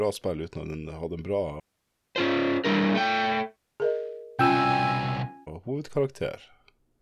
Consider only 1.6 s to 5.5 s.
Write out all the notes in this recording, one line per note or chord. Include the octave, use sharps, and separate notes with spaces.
C#4 F4 C5
G3 D4 E4 A#4
A3 G5
G#4 A#4 D#5
C2 B2 C#4 F4 G5 G#5 E6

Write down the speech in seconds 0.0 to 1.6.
bra spill uten at den hadde en bra